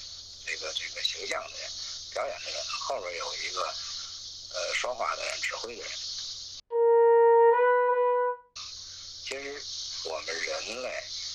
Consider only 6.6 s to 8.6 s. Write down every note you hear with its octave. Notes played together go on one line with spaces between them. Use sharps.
A#4
B4
B4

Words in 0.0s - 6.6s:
这个这个形象的人，表演的人，后边有一个呃说话的人，指挥的人。